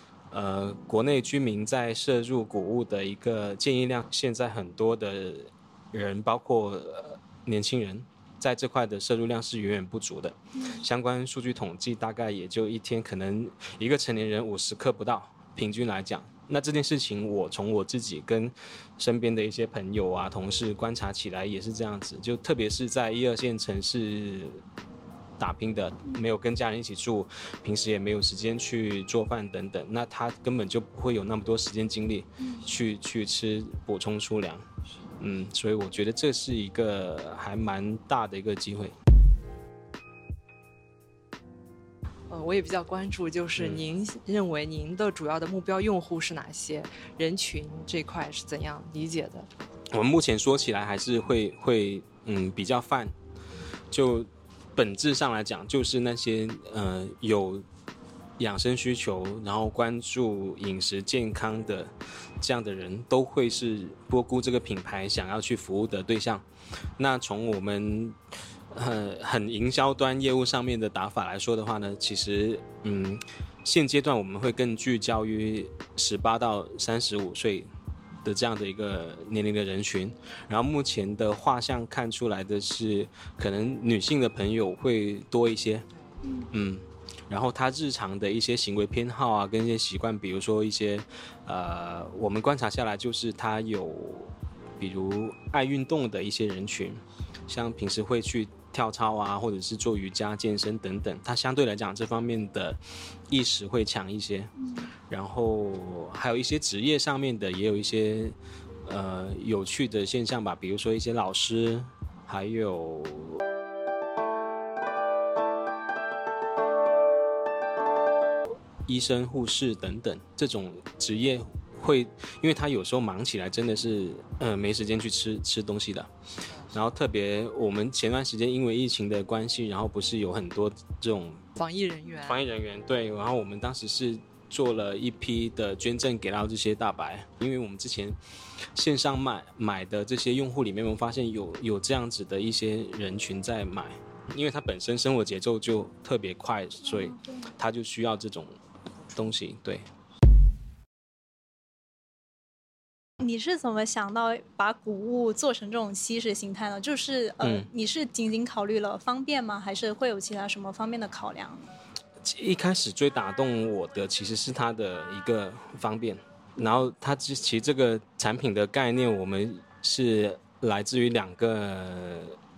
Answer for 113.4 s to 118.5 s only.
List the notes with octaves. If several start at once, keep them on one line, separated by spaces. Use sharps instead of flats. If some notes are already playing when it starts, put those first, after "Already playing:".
Already playing: G3 E4 D5 G5
G5
A5
A3 E4
G5
B4 D5
G5
A3 E4 A5
G5
G5
E5
E5
A4
A4
A3 D4
D5
A5
G5
A3 D4
A5
A5
G5
E5